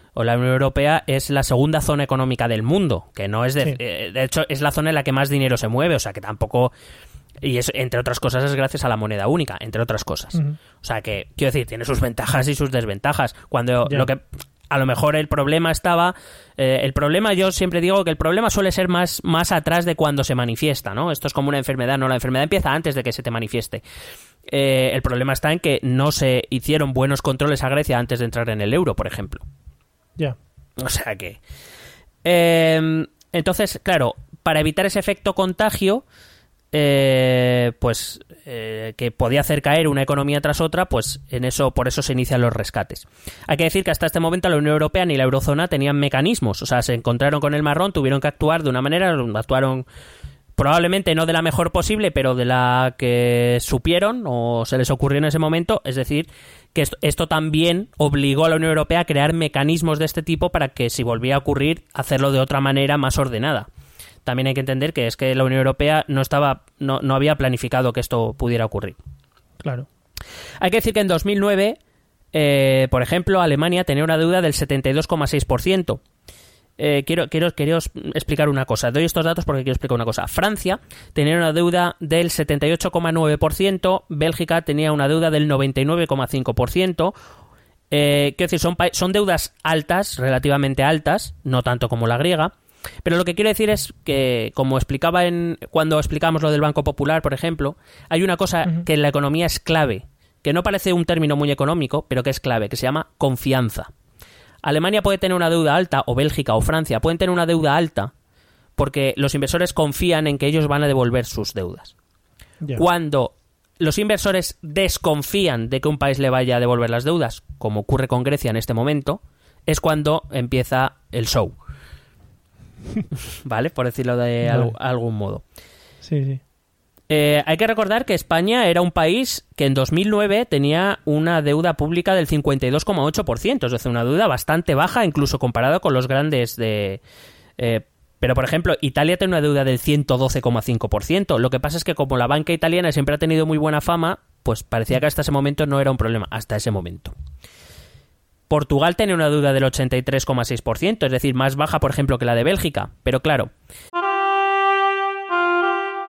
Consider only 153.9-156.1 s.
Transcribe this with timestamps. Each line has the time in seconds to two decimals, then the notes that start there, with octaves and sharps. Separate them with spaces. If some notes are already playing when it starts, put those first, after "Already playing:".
153.94 F4
154.02 G4
155.30 F4
155.62 G4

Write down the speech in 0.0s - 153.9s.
o la Unión Europea es la segunda zona económica del mundo, que no es de, Sí. eh, de hecho es la zona en la que más dinero se mueve, o sea que tampoco y es entre otras cosas es gracias a la moneda única, entre otras cosas. O sea que quiero decir, tiene sus ventajas y sus desventajas. Cuando lo que a lo mejor el problema estaba eh, el problema yo siempre digo que el problema suele ser más más atrás de cuando se manifiesta no esto es como una enfermedad no la enfermedad empieza antes de que se te manifieste. Eh, el problema está en que no se hicieron buenos controles a Grecia antes de entrar en el euro por ejemplo. Ya. o sea que eh, entonces claro para evitar ese efecto contagio eh, pues eh, que podía hacer caer una economía tras otra, pues en eso, por eso se inician los rescates. Hay que decir que hasta este momento la Unión Europea ni la Eurozona tenían mecanismos, o sea, se encontraron con el marrón, tuvieron que actuar de una manera, actuaron probablemente no de la mejor posible, pero de la que supieron o se les ocurrió en ese momento, es decir, que esto, esto también obligó a la Unión Europea a crear mecanismos de este tipo para que si volvía a ocurrir, hacerlo de otra manera más ordenada también hay que entender que es que la Unión Europea no estaba no, no había planificado que esto pudiera ocurrir. Claro. Hay que decir que en 2009, eh, por ejemplo, Alemania tenía una deuda del 72,6%. eh, quiero, quiero, quiero explicar una cosa. Doy estos datos porque quiero explicar una cosa. Francia tenía una deuda del 78,9%, Bélgica tenía una deuda del 99,5%. Eh, quiero decir, son, son deudas altas, relativamente altas, no tanto como la griega. Pero lo que quiero decir es que, como explicaba en, cuando explicamos lo del Banco Popular, por ejemplo, hay una cosa que en la economía es clave, que no parece un término muy económico, pero que es clave, que se llama confianza. Alemania puede tener una deuda alta, o Bélgica o Francia pueden tener una deuda alta, porque los inversores confían en que ellos van a devolver sus deudas. Cuando los inversores desconfían de que un país le vaya a devolver las deudas, como ocurre con Grecia en este momento, es cuando empieza el show. ¿Vale? Por decirlo de algún modo. Sí, sí. Eh, hay que recordar que España era un país que en 2009 tenía una deuda pública del 52,8%, es decir, una deuda bastante baja, incluso comparada con los grandes de... Eh, pero, por ejemplo, Italia tiene una deuda del 112,5%. Lo que pasa es que como la banca italiana siempre ha tenido muy buena fama, pues parecía que hasta ese momento no era un problema, hasta ese momento. Portugal tiene una deuda del 83,6%, es decir, más baja, por ejemplo, que la de Bélgica. Pero claro,